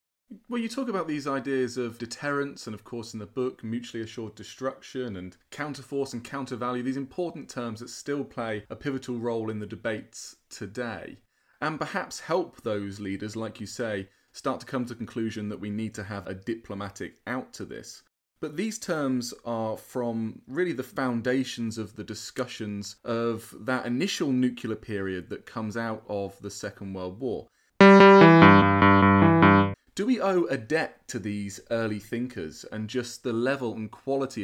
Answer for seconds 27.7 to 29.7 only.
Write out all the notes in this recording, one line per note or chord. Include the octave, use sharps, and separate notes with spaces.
G3
G3
E3
G2
G2
G2
G2
E3
G2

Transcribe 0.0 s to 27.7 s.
Well, you talk about these ideas of deterrence, and of course, in the book, mutually assured destruction and counterforce and countervalue, these important terms that still play a pivotal role in the debates today, and perhaps help those leaders, like you say, start to come to the conclusion that we need to have a diplomatic out to this. But these terms are from really the foundations of the discussions of that initial nuclear period that comes out of the Second World War.